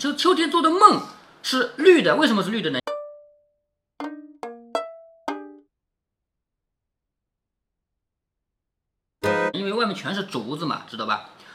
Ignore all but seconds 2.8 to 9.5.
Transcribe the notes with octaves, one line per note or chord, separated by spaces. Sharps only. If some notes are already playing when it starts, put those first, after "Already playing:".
D5
D4 D#4
A#3
E5
D4 G4 G#4
F3 G#3 D#4 B4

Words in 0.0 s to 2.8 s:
就秋天做的梦是绿的，为什么是绿的呢？